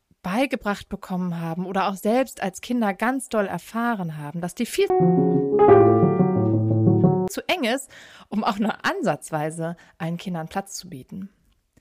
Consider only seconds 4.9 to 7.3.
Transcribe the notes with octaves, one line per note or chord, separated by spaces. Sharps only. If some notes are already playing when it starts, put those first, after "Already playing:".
Already playing: F#4
F3
C#3
C#3
G#3
G#4
A2 F4 G4
A3
F#3
F#3
A2
A2
A2
F#3
F#3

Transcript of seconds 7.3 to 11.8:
zu eng ist, um auch nur ansatzweise allen Kindern Platz zu bieten